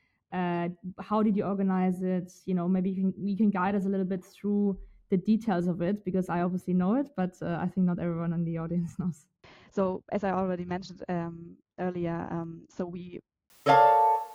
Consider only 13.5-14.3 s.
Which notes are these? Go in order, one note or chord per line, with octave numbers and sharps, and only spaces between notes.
A4 A#4 C#5 D5 F5 A5